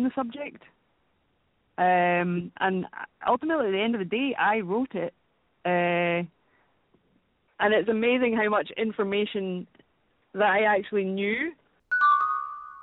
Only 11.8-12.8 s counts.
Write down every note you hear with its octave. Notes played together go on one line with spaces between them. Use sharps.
F#6
D6
C#6
D#6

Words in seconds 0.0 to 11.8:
the subject. Um, and ultimately, at the end of the day, I wrote it. Uh, and it's amazing how much information that I actually knew.